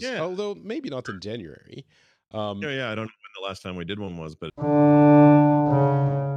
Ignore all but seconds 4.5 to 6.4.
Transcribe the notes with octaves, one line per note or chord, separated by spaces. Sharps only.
D3
C#3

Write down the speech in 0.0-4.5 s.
Yeah. Although maybe not in January. Um, yeah, yeah, I don't know when the last time we did one was, but